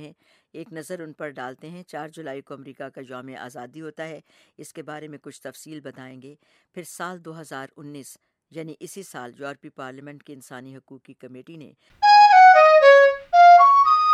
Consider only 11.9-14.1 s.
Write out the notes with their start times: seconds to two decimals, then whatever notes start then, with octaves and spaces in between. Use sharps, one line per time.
12.02 G#5
12.29 G#5
12.32 F#5
12.55 D#5
12.81 C#5
13.33 F5
13.59 C#6
13.85 D#6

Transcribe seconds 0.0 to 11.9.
ہیں، ایک نظر ان پر ڈالتے ہیں۔ چار جولائی کو امریکہ کا یوم آزادی ہوتا ہے۔ اس کے بارے میں کچھ تفصیل بتائیں گے۔ پھر سال دو ہزار انیس یعنی اسی سال یورپی پارلیمنٹ کی انسانی حقوق کی کمیٹی نے